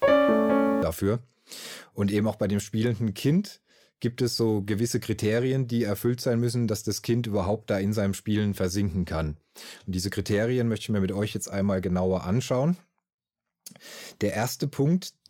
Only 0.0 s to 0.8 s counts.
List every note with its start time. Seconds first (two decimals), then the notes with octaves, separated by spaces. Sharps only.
0.02 C#5
0.08 C#4 D5
0.28 A3
0.49 C#4